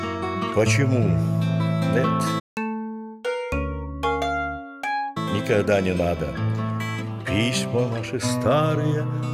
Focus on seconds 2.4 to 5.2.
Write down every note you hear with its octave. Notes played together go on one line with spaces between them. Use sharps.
A3 E7
A#4 B4 C7
D2 C#4 D#7
A#4 F5 G#5 C#6
F5
G#5 D7